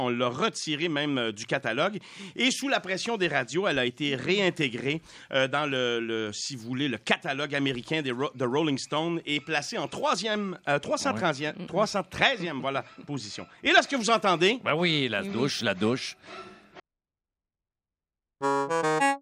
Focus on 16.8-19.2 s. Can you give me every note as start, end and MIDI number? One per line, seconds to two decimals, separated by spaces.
18.42 18.63 49
18.70 18.83 52
18.83 18.97 51
19.00 19.12 61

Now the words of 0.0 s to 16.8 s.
On l'a retirée même euh, du catalogue. Et sous la pression des radios, elle a été réintégrée euh, dans le, le, si vous voulez, le catalogue américain des Ro- de Rolling Stone et placée en troisième, euh, 313e, 313e, voilà, position. Et là, ce que vous entendez, Ben oui, la douche, la douche.